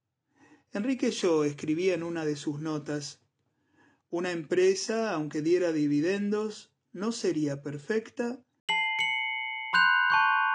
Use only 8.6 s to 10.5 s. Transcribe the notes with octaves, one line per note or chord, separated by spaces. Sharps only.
A5 C7 F#7
C#7 F#7
B5 C6 F#6 G6 F7
A5 C#6 G6